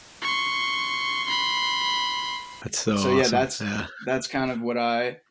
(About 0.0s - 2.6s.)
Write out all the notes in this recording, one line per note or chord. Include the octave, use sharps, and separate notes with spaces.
C6 C#6
B5 C6